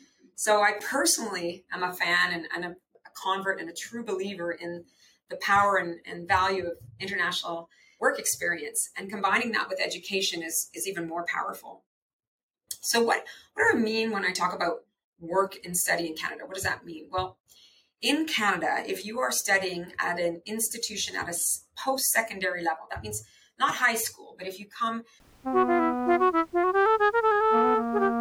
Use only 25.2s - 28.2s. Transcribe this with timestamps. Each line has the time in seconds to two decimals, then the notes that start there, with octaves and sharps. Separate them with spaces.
25.45 C4
25.53 B3 F#4
25.67 F4
25.79 E4
26.06 F4
26.19 F#4
26.33 E4
26.53 F4
26.64 F#4
26.73 G4
26.86 A4
26.99 G#4
27.13 A#4
27.22 A4
27.31 G#4
27.40 A4
27.53 A#3
27.64 B3
27.75 A#3
27.93 G#4
28.00 G4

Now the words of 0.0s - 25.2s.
So I personally am a fan and, and a, a, convert and a true believer in the power and, and value of international work experience. And combining that with education is, is even more powerful. So what, what do I mean when I talk about work and study in Canada? What does that mean? Well, in Canada, if you are studying at an institution at a post secondary level, that means not high school, but if you come